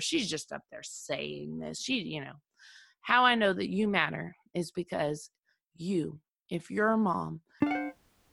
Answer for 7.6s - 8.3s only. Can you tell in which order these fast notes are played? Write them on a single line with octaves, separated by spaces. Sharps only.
D4 F5 F#5 C5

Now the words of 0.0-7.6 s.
She's just up there saying this. She, you know, how I know that you matter is because you, if your mom,